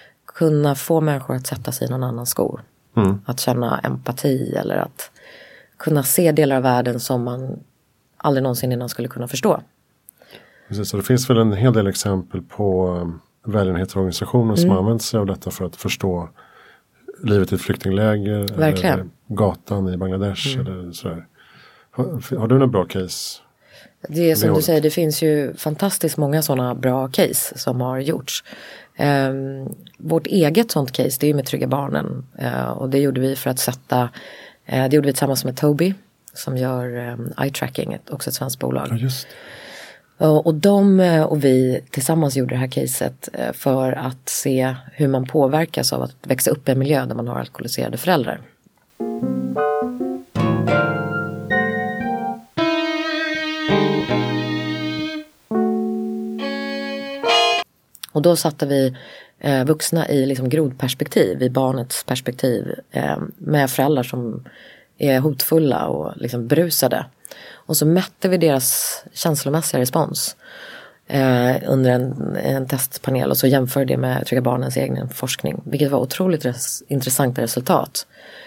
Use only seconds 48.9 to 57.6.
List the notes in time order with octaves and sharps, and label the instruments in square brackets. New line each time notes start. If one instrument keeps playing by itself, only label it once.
[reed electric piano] A#3 F4 G#4
C3 G3 B3 C4
A4 D5 F#5 C6 D#6 F#6
B3
C4 F4 F#4
[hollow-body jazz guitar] D#2 C#5 [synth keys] A2 [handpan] E3 F#3
[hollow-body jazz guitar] G#2 A#4 D5 [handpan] D3 C5 F5 [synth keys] F6
[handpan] G3 A3 C5 [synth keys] F#5 A#6
[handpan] A#3 [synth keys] G5
[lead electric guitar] D#4 [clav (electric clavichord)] E4
[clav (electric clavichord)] D3 G3 G#3
B2 G#3
[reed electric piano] A3 F#4
[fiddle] C#4
[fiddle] F4 G#4 [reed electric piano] A#4 E5